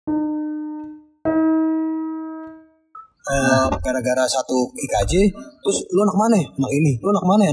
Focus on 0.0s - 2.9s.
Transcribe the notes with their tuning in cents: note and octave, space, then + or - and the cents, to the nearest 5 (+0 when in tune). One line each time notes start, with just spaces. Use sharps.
D#4 -40
D#4 +40